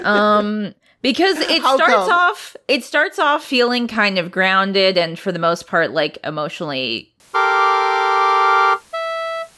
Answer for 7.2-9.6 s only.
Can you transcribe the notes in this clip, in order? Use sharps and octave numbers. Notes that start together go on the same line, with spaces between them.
G4 A4 A#4 C6 D6 F6
E5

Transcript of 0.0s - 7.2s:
Um, because it How starts come? off it starts off feeling kind of grounded and for the most part like emotionally